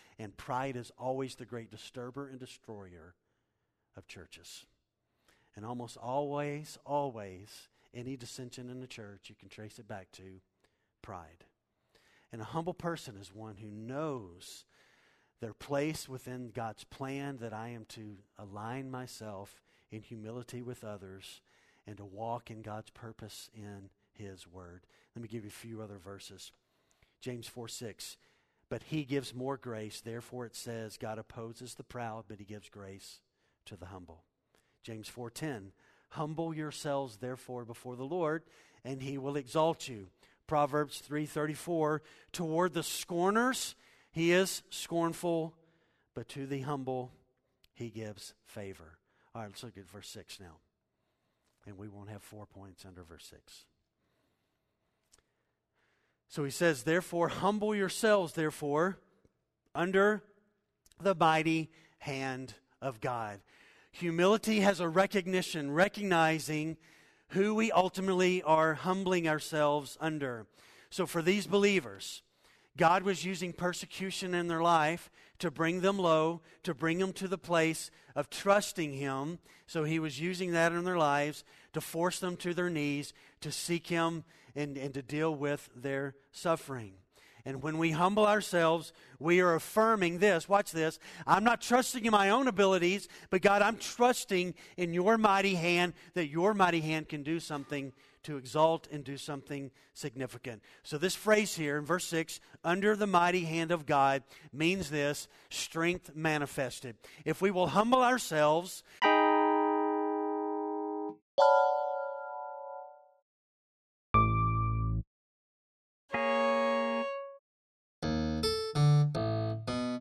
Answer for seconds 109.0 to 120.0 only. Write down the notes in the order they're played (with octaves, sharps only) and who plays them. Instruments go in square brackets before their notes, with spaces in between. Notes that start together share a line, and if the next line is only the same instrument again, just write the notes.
[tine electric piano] D#4 G#4 G5 A#5 B5
[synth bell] C#5 D5 F#5 A5 B5 F6
[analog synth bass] A1 [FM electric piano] D6
[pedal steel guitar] A#3 G#4 [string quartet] C#5
[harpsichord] D#2
A4
D3
A1
B2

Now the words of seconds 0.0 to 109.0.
And pride is always the great disturber and destroyer of churches. And almost always, always, any dissension in the church, you can trace it back to pride. And a humble person is one who knows their place within God's plan that I am to align myself in humility with others and to walk in God's purpose in His Word. Let me give you a few other verses. James 4 6. But He gives more grace. Therefore, it says, God opposes the proud, but He gives grace to the humble. James 4 10. Humble yourselves, therefore, before the Lord, and He will exalt you. Proverbs 3:34 toward the scorners he is scornful, but to the humble he gives favor. All right, let's look at verse 6 now. And we won't have four points under verse 6. So he says, Therefore, humble yourselves, therefore, under the mighty hand of God. Humility has a recognition, recognizing who we ultimately are humbling ourselves under. So for these believers, God was using persecution in their life to bring them low, to bring them to the place of trusting Him. So He was using that in their lives to force them to their knees, to seek Him, and, and to deal with their suffering. And when we humble ourselves, we are affirming this. Watch this. I'm not trusting in my own abilities, but God, I'm trusting in your mighty hand that your mighty hand can do something to exalt and do something significant. So, this phrase here in verse 6, under the mighty hand of God, means this strength manifested. If we will humble ourselves,